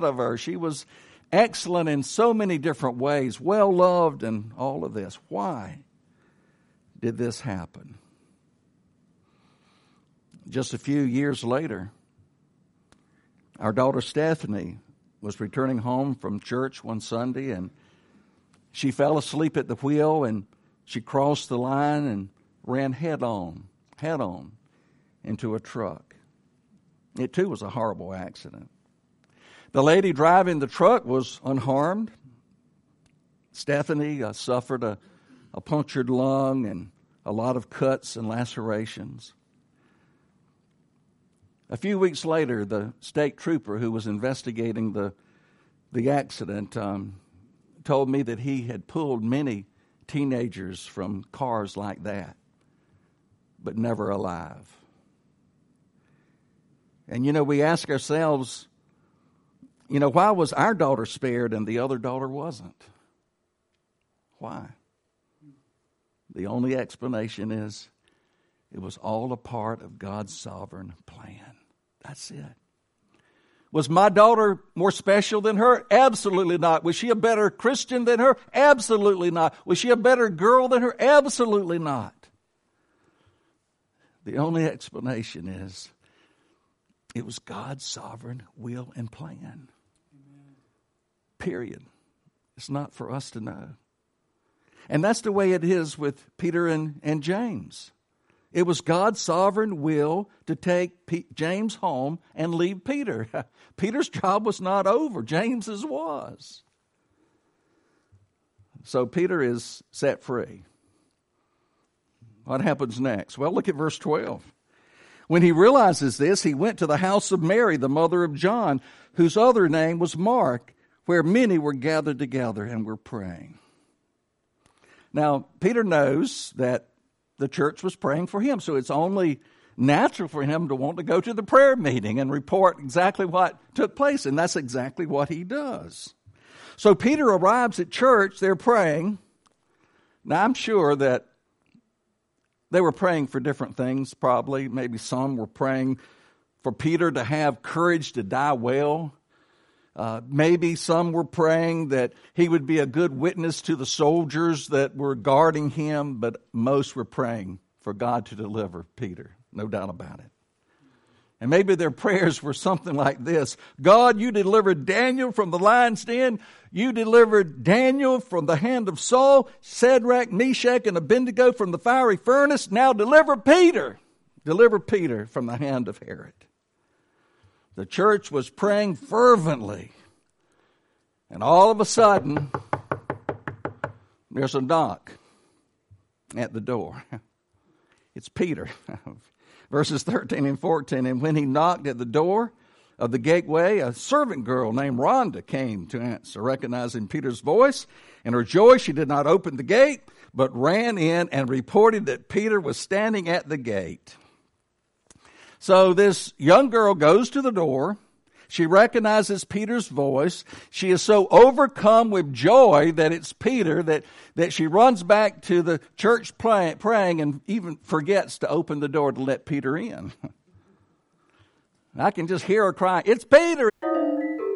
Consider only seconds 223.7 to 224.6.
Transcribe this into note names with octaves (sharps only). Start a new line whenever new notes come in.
E4 F4 C#5 D#5 F#5 D#6
D4 D#4 C5 E5 F5
D#4 B6
G4 A4 A#4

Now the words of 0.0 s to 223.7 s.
of her. She was excellent in so many different ways, well loved and all of this. Why did this happen? Just a few years later, our daughter Stephanie was returning home from church one Sunday and she fell asleep at the wheel and she crossed the line and ran head on, head on into a truck. It too was a horrible accident. The lady driving the truck was unharmed. Stephanie uh, suffered a, a punctured lung and a lot of cuts and lacerations. A few weeks later, the state trooper who was investigating the, the accident um, told me that he had pulled many teenagers from cars like that, but never alive. And you know, we ask ourselves, you know, why was our daughter spared and the other daughter wasn't? Why? The only explanation is it was all a part of God's sovereign plan. That's it. Was my daughter more special than her? Absolutely not. Was she a better Christian than her? Absolutely not. Was she a better girl than her? Absolutely not. The only explanation is it was God's sovereign will and plan. Period. It's not for us to know. And that's the way it is with Peter and, and James. It was God's sovereign will to take P- James home and leave Peter. Peter's job was not over, James's was. So Peter is set free. What happens next? Well, look at verse 12. When he realizes this, he went to the house of Mary, the mother of John, whose other name was Mark, where many were gathered together and were praying. Now, Peter knows that the church was praying for him. So it's only natural for him to want to go to the prayer meeting and report exactly what took place. And that's exactly what he does. So Peter arrives at church, they're praying. Now I'm sure that they were praying for different things, probably. Maybe some were praying for Peter to have courage to die well. Uh, maybe some were praying that he would be a good witness to the soldiers that were guarding him, but most were praying for God to deliver Peter, no doubt about it. And maybe their prayers were something like this God, you delivered Daniel from the lion's den. You delivered Daniel from the hand of Saul, Shadrach, Meshach, and Abednego from the fiery furnace. Now deliver Peter. Deliver Peter from the hand of Herod. The church was praying fervently. And all of a sudden, there's a knock at the door. It's Peter. Verses 13 and 14. And when he knocked at the door of the gateway, a servant girl named Rhoda came to answer, recognizing Peter's voice. In her joy, she did not open the gate, but ran in and reported that Peter was standing at the gate. So this young girl goes to the door. She recognizes Peter's voice. She is so overcome with joy that it's Peter that, that she runs back to the church praying and even forgets to open the door to let Peter in. I can just hear her crying, It's Peter,